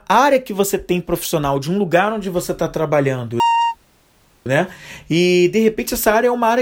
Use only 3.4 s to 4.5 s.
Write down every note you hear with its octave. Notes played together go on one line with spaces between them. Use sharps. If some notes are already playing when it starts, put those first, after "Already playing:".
Already playing: A#5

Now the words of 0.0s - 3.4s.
área que você tem profissional, de um lugar onde você está trabalhando,